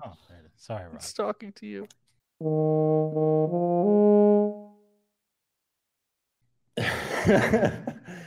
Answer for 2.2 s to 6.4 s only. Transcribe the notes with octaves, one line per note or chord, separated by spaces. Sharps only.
D#3
D#3
F3
G#3